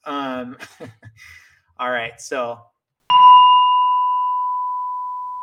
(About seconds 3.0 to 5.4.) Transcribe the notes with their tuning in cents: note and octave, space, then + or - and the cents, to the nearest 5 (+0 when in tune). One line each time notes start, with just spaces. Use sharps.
B5 +15